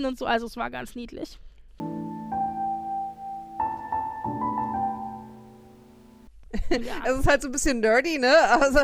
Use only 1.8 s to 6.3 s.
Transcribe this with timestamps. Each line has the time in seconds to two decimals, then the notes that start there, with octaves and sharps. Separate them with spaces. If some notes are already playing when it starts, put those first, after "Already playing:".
Already playing: E3 A3 D4 A5
2.32 G5
3.60 A5
3.92 A5
4.24 B2 A3 D4 A5
4.41 B5
4.58 A5
4.74 G5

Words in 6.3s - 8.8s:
Ja. Es ist halt so ein bisschen nerdy, ne? Also,